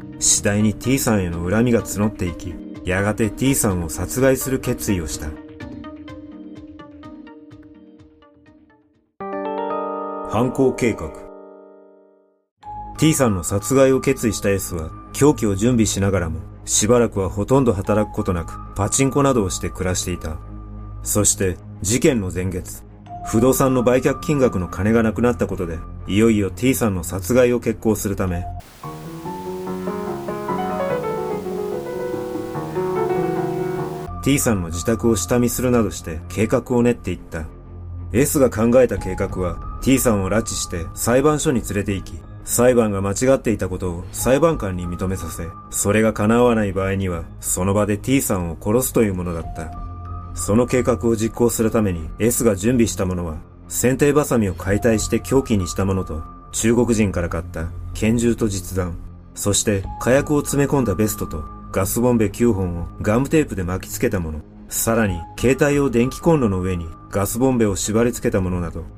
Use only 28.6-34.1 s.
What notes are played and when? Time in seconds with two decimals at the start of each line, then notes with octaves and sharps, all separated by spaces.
28.83 D#2 C#6
29.04 E3
29.25 F#2 A5
29.46 F#3
29.67 F#2
29.87 G#3
30.07 C#2
30.28 G#3
30.48 F#2 B5
30.58 F#5
30.69 G#3 D#5
30.80 C#5
30.89 D#2 B4
31.03 A4
31.11 G#3
31.17 F#4
31.30 F#2 G#4
31.45 F#4
31.51 G#3
31.58 G#4
31.72 C#2 B4
31.86 B4
31.92 F#3
31.99 B4
32.13 A2
32.34 A2
32.55 D#2
32.75 F#3
32.96 C#2 A4
33.09 F#4
33.16 E3
33.23 F#4
33.36 C#2
33.57 F#3
33.78 D#2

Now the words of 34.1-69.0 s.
T さんの自宅を下見するなどして計画を練っていった。S が考えた計画は T さんを拉致して裁判所に連れて行き、裁判が間違っていたことを裁判官に認めさせ、それが叶わない場合には、その場で T さんを殺すというものだった。その計画を実行するために S が準備したものは、剪定バサミを解体して凶器にしたものと、中国人から買った拳銃と実弾、そして火薬を詰め込んだベストとガスボンベ9本をガムテープで巻きつけたもの、さらに携帯用電気コンロの上にガスボンベを縛り付けたものなど、